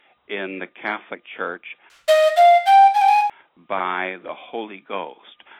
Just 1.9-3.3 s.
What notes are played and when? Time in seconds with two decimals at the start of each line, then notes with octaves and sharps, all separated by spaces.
2.08 D#5
2.37 F5
2.66 G5
2.94 G#5
3.01 G5
3.08 G#5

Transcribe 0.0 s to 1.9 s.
in the Catholic Church